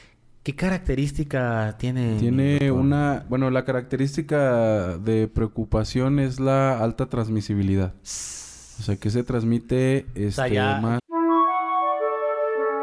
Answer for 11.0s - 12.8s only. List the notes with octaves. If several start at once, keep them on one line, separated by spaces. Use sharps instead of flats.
E4
C#6
F#5
C#6
D5
A4
D5
A4
C#4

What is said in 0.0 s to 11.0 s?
¿Qué característica tiene? Tiene una... Bueno, la característica de preocupación es la alta transmisibilidad. O sea, que se transmite este, O sea, ya, más...